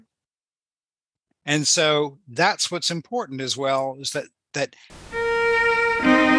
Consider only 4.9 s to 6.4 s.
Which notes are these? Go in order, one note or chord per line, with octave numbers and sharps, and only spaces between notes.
A#4
C4 D#4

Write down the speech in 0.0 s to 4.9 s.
Mm-hmm. And so that's what's important as well is that that